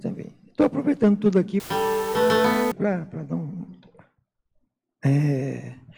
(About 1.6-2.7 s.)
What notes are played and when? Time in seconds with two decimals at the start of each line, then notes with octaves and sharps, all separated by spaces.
1.70 G3 A4
2.15 A3 B4
2.30 A3
2.44 B3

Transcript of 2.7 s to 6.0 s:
para dar um. É,